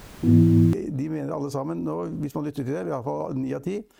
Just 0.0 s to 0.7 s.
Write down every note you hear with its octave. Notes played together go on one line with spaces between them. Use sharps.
G#2 E3 B3 E4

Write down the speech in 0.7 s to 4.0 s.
de mener alle sammen, nå, hvis man lytter til det, i hvert fall ni av ti,